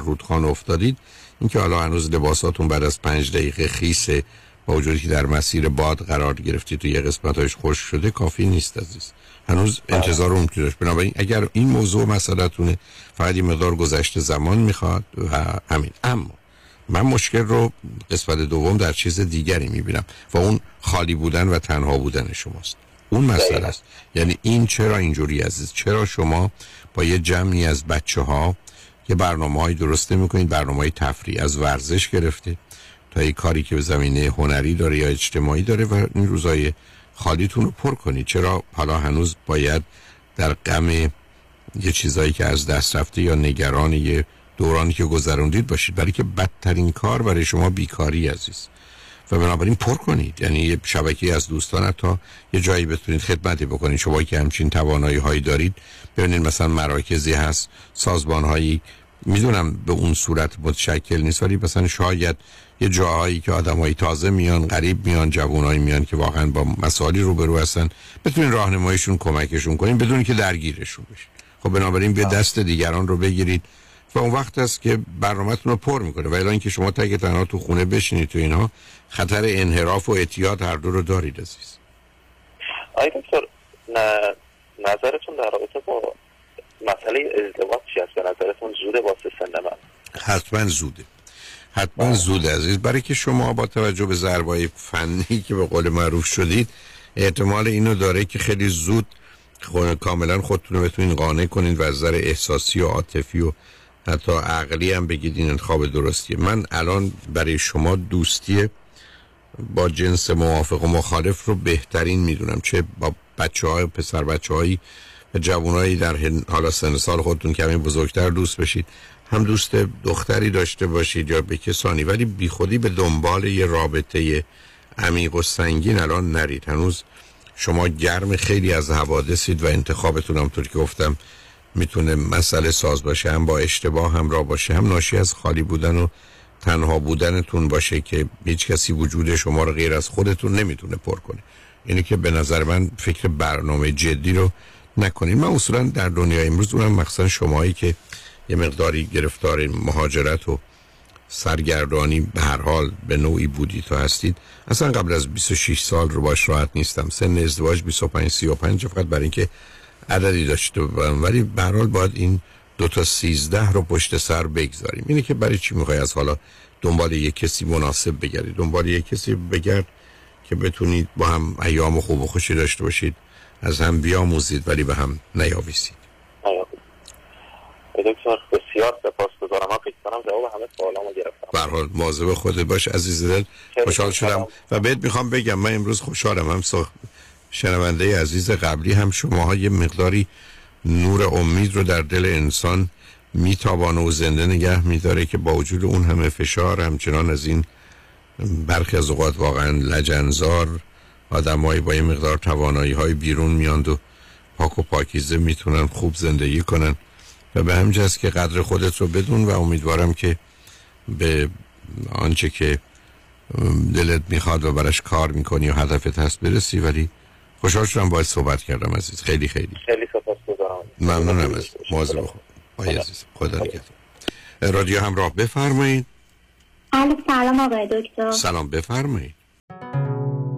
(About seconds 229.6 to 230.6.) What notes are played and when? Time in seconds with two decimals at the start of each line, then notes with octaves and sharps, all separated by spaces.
229.70 F#3
229.81 B3
229.93 C#3
230.05 B2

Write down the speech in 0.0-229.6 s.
رودخانه افتادید اینکه حالا هنوز لباساتون بعد از پنج دقیقه خیسه با وجودی که در مسیر باد قرار گرفتید تو یه قسمتاش خوش شده کافی نیست عزیز. هنوز انتظار اون داشت بنابراین اگر این موضوع مسئلتونه فقط یه مقدار گذشته زمان می‌خواد و همین. اما من مشکل رو قسمت دوم در چیز دیگری می‌بینم و اون خالی بودن و تنها بودن شماست. اون مسئله است. یعنی این چرا اینجوری عزیز؟ چرا شما با یه جمعی از بچه ها یه برنامه های درسته می‌کنید برنامه های تفریح از ورزش گرفته تا یه کاری که به زمینه هنری داره یا اجتماعی داره و این روزای خالیتون رو پر کنید. چرا حالا هنوز باید در غم یه چیزایی که از دست رفته یا نگران یه دورانی که گذروندید باشید. برای که بدترین کار برای شما بیکاری عزیز. و بنابراین پر کنید. یعنی یه شبکه از دوستان تا یه جایی بتونید خدمتی بکنید. شما که همچین توانایی هایی دارید. ببینید مثلا مراکزی هست سازمان هایی می‌دونم به اون صورت متشکل نیست ولی مثلا شاید یه جاهایی که آدمایی تازه میان غریب میان جوانایی میان که واقعا با مسائلی روبرو هستن بتونین راهنماییشون کمکشون کنین بدون که درگیرشون بشین خب بنابراین به دست دیگران رو بگیرید. و اون وقت است که برنامهتون رو پر می‌کنه. و الا اینکه شما تک تنها تو خونه بشینید تو اینها خطر انحراف و اعتیاد هر دو رو دارید عزیز. آقای دکتر نظرتون در رابطه با مسئله ازدواج چی است؟ به نظرتون زوده واسه سن من؟ حتما زوده. حتما زوده عزیز. برای که شما با توجه به ضربای فنی که به قول معروف شدید احتمال اینو داره که خیلی زود کاملا خودتون رو بتونین قانع کنین و از نظر احساسی و عاطفی و حتی عقلی هم بگید این انتخاب درستیه. من الان برای شما دوستی با جنس موافق و مخالف رو بهترین می‌دونم. چه با بچه های پسر بچه هایی و جوانایی در حالا سن سال خودتون کمی بزرگتر دوست بشید. هم دوست دختری داشته باشید یا به کسانی. ولی بیخودی به دنبال یه رابطه عمیق و سنگین الان نرید. هنوز شما گرم خیلی از حوادثید و انتخابتون همطور که گفتم می‌تونه مسئله ساز باشه هم با اشتباه همراه باشه هم ناشی از خالی بودن و تنها بودنتون باشه که هیچ کسی وجود شما رو غیر از خودتون نمی‌تونه پر کنه. اینه که به نظر من فکر برنامه جدی رو نکنید. من اصولا در دنیای امروز اونم مخصوصا شمایی که یه مقداری گرفتار مهاجرت و سرگردانی به هر حال به نوعی بودید تا هستید. اصلا قبل از 26 سال رو باش راحت نیستم. سن ازدواج 25 35 فقط برای اینکه عددی داشته باشم ولی به هر حال باید این دو تا 13 رو پشت سر بگذاریم. اینه که برای چی می‌خوای از حالا دنبال یک کسی مناسب بگردید دنبال یک کسی بگرد که بتونید با هم ایام خوب و خوشی داشته باشید. از هم بیاموزید ولی به هم نیاویسید. دکتر بسیار سپاسگزارم. من فکر کنم جواب همه سوالامو گرفتم. به هر حال مواظب خودت باش عزیز دل. خوشحال شدم. و بهت می‌خوام بگم من امروز خوشحالم. هم. شنونده عزیز قبلی هم شماها یه مقداری نور امید رو در دل انسان میتابانه و زنده نگه میداره که با وجود اون همه فشار همچنان از این برخی از اوقات واقعا لجنزار آدمایی با یه مقدار توانایی های بیرون میاند و پاک و پاکیزه می‌تونن خوب زندگی کنن. و به همین جاست که قدر خودت رو بدون و امیدوارم که به آنچه که دلت می‌خواد و براش کار می‌کنی و هدفت هست برسی ولی خوشحال شدم باید صحبت کردم عزیز. خیلی خیلی. خیلی سپاسگزارم ممنونم از مواظب خود آی عزیز. خدا نگهدار. رادیو همراه بفرمایید. الو سلام آقای دکتر. سلام بفرمایید.